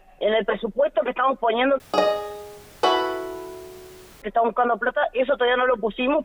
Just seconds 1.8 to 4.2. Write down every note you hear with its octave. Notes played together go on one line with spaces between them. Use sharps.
G#4 D#5
E4 F#4 A4 B4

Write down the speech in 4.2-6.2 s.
que estamos buscando plata. Eso todavía no lo pusimos,